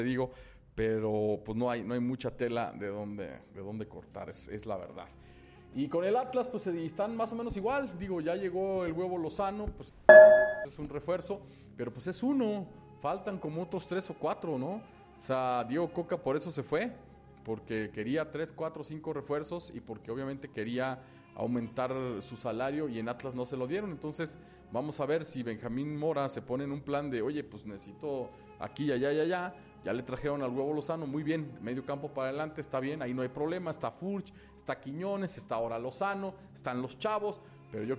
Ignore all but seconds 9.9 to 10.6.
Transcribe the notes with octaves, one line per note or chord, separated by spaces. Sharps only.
D#5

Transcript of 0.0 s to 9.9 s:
digo, pero pues no hay no hay mucha tela de dónde de cortar, es, es la verdad. Y con el Atlas, pues están más o menos igual. Digo, ya llegó el huevo Lozano, pues